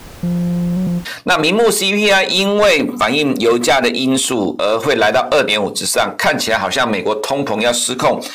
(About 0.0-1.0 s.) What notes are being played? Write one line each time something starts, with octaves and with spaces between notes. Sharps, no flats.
F3
F#3
F3